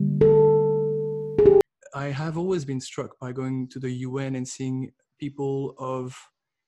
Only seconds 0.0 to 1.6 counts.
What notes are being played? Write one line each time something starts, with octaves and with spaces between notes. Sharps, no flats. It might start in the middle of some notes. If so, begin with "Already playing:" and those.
Already playing: D3 G3 A#3
A4
G#4
G4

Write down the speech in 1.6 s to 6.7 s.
I have always been struck by going to the UN and seeing people of